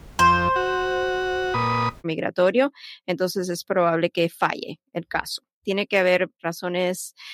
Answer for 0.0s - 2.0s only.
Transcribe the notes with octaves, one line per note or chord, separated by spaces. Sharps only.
F2 C5
F#4
A#2 B4 D#6